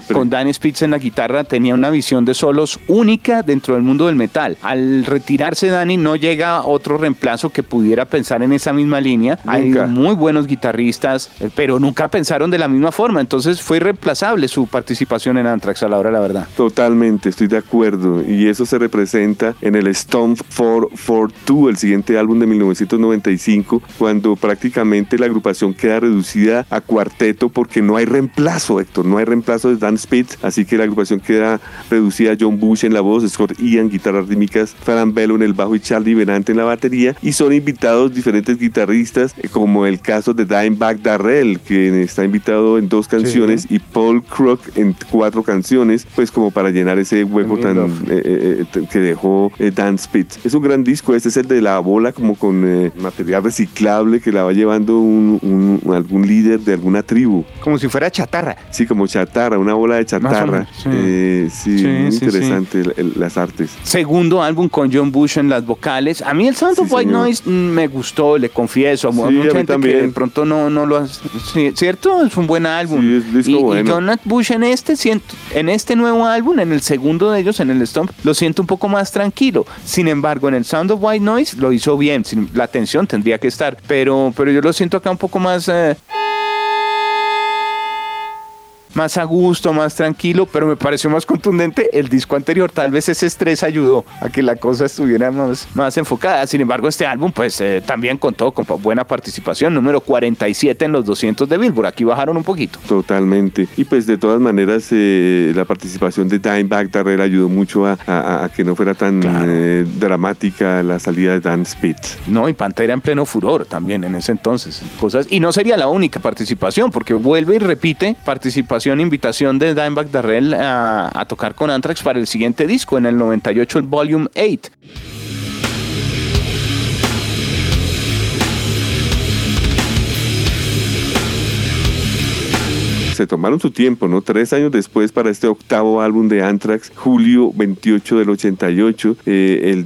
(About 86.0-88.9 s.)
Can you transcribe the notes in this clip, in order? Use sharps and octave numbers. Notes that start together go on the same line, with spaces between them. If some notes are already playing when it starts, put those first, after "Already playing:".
G#4 A5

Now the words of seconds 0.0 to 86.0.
con Danny Spitz en la guitarra tenía una visión de solos única dentro del mundo del metal. Al retirarse Danny no llega otro reemplazo que pudiera pensar en esa misma línea. Hay muy buenos guitarristas, eh, pero nunca pensaron de la misma forma. Entonces fue irreemplazable su participación en Anthrax a la hora la verdad. Totalmente, estoy de acuerdo. Y eso se representa en el Stone 442, el siguiente álbum de 1995, cuando prácticamente la agrupación queda reducida a cuarteto porque no hay reemplazo, Héctor. No hay reemplazo de Dan Spitz, así que la agrupación queda reducida a John Bush en la voz, Scott Ian, guitarras rítmicas, Fran Bello en el bajo y Charlie Benante en la batería. Y son invitados diferentes guitarristas, eh, como el caso de Dimebag Darrell, que está invitado en dos canciones, y Paul Crook en cuatro canciones, pues como para llenar ese hueco tan eh, eh, que dejó Dan Spitz. Es un gran disco, este es el de la bola como con material reciclable que la va llevando un, algún líder de alguna tribu. Como si fuera chatarra. Sí, como chatarra, una bola de chatarra. sí, sí, muy interesante las artes. Segundo álbum con John Bush en las vocales. A mí el Sound of White Noise me gustó, le confieso. A mucha gente que de pronto no, no lo hace. ¿Cierto? Es un buen álbum. Sí, es y, Bush en este siento, en este nuevo álbum, en el segundo de ellos, en el Stomp, lo siento un poco más tranquilo. Sin embargo, en el Sound of White Noise lo hizo bien. La tensión tendría que estar, pero, pero yo lo siento acá un poco más, eh,